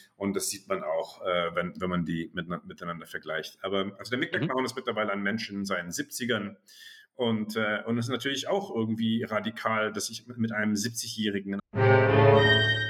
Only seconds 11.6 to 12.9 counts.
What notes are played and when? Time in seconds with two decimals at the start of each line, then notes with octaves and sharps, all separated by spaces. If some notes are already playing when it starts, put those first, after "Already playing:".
11.77 A2 C3 G#3 G4
12.06 D2 A2 C#3 A3
12.36 G6 A#6